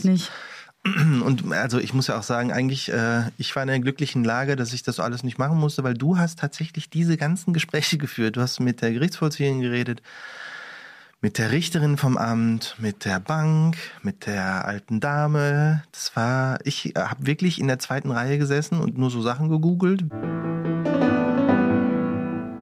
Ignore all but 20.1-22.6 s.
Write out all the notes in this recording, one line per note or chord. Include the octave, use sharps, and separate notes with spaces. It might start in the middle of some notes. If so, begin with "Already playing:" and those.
Already playing: A2 D4
E3
E3
E3
E3 D4
C#4
B3 D4
A2
E3
C#4
A2 G3 B3
A2
E3
A2
A2